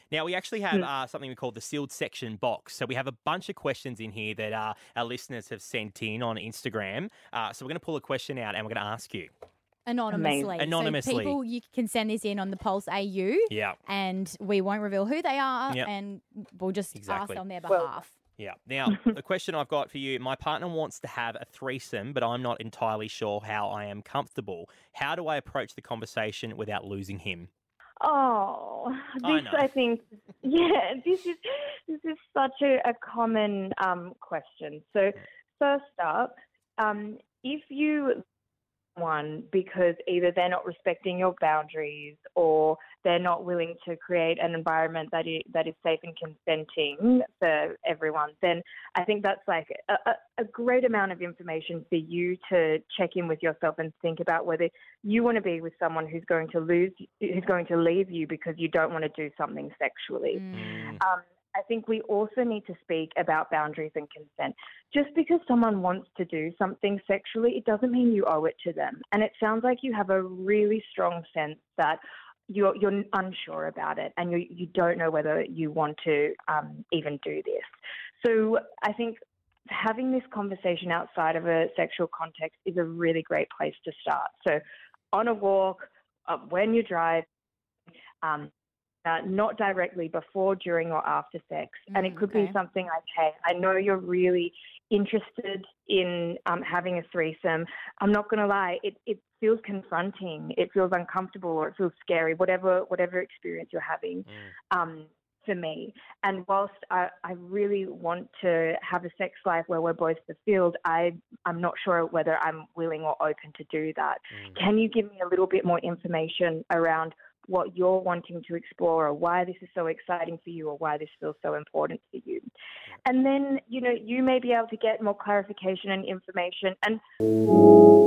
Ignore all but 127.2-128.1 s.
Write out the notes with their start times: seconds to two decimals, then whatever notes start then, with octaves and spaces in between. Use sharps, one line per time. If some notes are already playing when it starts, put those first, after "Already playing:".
Already playing: A2 A3
127.45 G#2 F#3 C#4 E4 G#4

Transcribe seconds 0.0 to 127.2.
Now, we actually have uh, something we call the sealed section box. So we have a bunch of questions in here that uh, our listeners have sent in on Instagram. Uh, so we're going to pull a question out and we're going to ask you. Anonymously. Amazing. Anonymously. So people, you can send this in on the Pulse AU. Yeah. And we won't reveal who they are Yep. and we'll just Exactly. ask on their Well- behalf. Yeah. Now, the question I've got for you my partner wants to have a threesome, but I'm not entirely sure how I am comfortable. How do I approach the conversation without losing him? Oh, this know. I, think, yeah, this is this is such a, a common um, question. So, first up, um, if you one because either they're not respecting your boundaries or they're not willing to create an environment that is, that is safe and consenting for everyone, then I think that's like a, a, great amount of information for you to check in with yourself and think about whether you want to be with someone who's going to lose, who's going to leave you because you don't want to do something sexually. Um, I think we also need to speak about boundaries and consent. Just because someone wants to do something sexually, it doesn't mean you owe it to them. And it sounds like you have a really strong sense that you're, you're unsure about it and you, you don't know whether you want to um, even do this. So I think having this conversation outside of a sexual context is a really great place to start. So on a walk, uh, when you drive, um, uh, not directly before, during, or after sex. and it Mm, could okay. be something like, hey, I know you're really interested in um, having a threesome. I'm not going to lie, it, it feels confronting, it feels uncomfortable, or it feels scary, whatever, whatever experience you're having. Um, for me. And whilst I, I really want to have a sex life where we're both fulfilled, I, I'm not sure whether I'm willing or open to do that. Can you give me a little bit more information around what you're wanting to explore or why this is so exciting for you or why this feels so important for you? And then, you know, you may be able to get more clarification and information. And